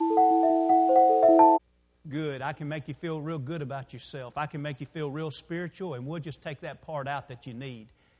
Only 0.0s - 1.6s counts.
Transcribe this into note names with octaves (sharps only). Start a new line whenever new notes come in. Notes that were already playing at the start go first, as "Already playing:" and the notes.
Already playing: E4 A5
A4
F#5
E4
E5
E4
E4 F#5
C5
F#5
A4
E5
E4
A5